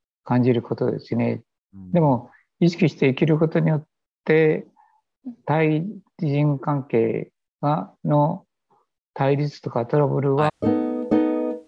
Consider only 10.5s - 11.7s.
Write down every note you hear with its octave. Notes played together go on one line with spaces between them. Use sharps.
B3 D#4 A4 D#5
B3 D#4 A4 D#5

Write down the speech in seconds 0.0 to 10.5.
感じることですね。でも、意識して生きることによって、対人関係がの対立とかトラブルはい。